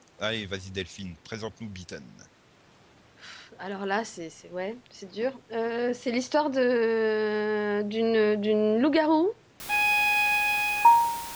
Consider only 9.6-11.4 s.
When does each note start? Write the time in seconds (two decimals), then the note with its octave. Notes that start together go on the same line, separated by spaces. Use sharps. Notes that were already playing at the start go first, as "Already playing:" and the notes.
9.70 G#5
10.85 A#5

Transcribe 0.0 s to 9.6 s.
Allez, vas-y, Delphine, présente-nous Beaton. Alors là, c'est ouais, c'est dur. Euh, c'est l'histoire de d'une d'une loup-garou